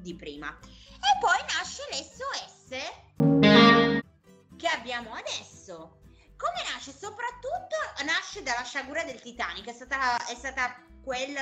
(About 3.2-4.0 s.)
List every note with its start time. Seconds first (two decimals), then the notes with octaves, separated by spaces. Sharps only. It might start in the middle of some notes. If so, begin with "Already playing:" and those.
Already playing: D#2 D#3 A#3 C#4
3.43 G#3
3.55 A#3